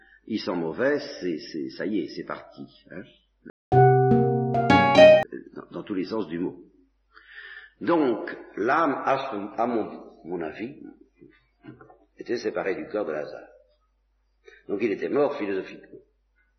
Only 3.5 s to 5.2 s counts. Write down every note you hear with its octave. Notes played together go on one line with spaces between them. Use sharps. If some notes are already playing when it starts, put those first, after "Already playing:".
C3 G4 F#5
A#3
F5
C#4
D#5 G5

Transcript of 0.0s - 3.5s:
ils sont mauvais, c'est, ça y est, c'est parti, hein,